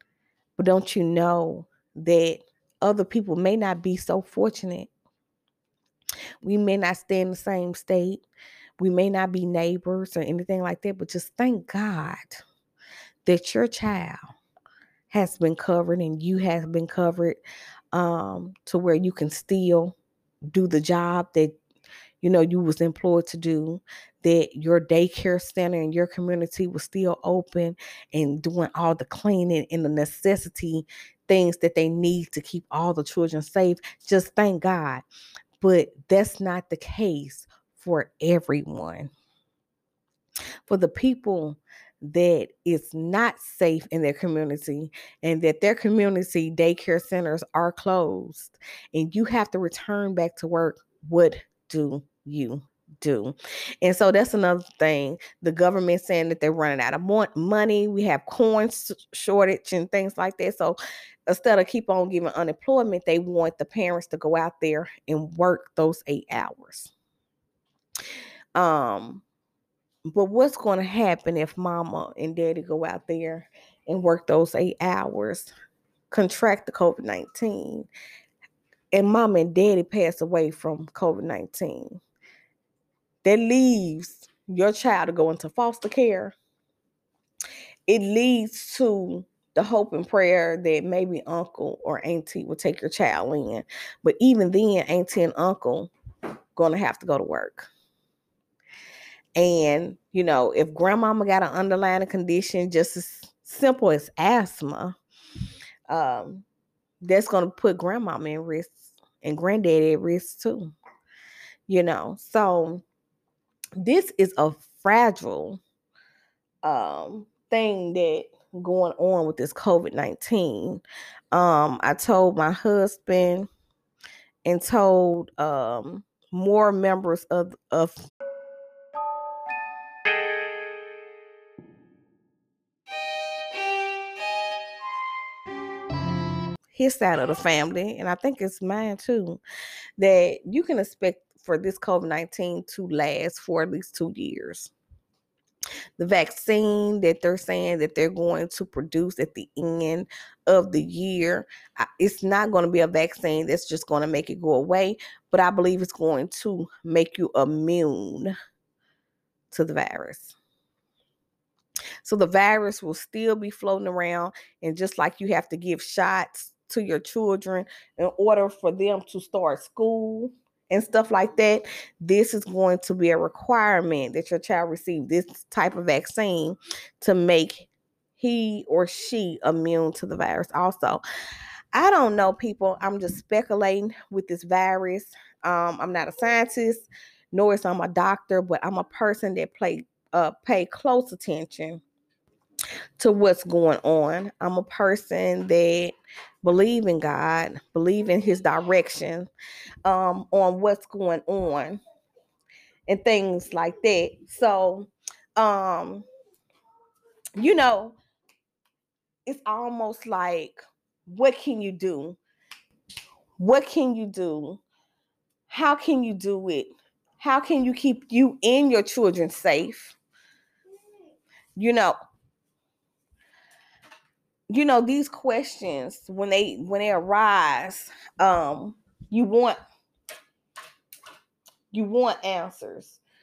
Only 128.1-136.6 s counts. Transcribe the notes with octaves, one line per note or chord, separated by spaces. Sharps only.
C#5
D5 A5 D#6
F#5 A5 A6 D#7
G#4 A4 D#5 F#5 G5
D#5 G5
G4
D#5 G#5
C6
C#4 G4
F#2 C#3 F3 C4 D4 E5 B5